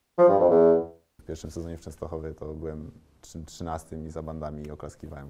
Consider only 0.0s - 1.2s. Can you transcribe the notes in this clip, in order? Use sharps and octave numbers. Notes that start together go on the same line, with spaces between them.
F3
G2
F2
E2